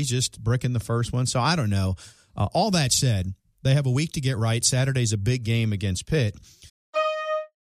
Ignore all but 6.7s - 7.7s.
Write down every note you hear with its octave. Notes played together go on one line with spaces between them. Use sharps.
D#5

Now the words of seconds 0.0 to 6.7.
he's just bricking the first one. So I don't know. Uh, all that said, they have a week to get right. Saturday's a big game against Pitt,